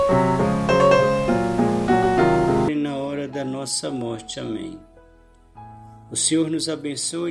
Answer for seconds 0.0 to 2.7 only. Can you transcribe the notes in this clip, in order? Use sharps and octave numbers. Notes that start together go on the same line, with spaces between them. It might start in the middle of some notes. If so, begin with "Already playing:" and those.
Already playing: C#5
C3 F#3
C#3 F3 G#3
C#3 F#3 C5
C#5
C5
C#3 G#3
A#2 F#3 F4
A#2 F3 G#3
A#2 F#3 F#4
F#4
C3 D#3 F#3 F4
C3 D#3 G#3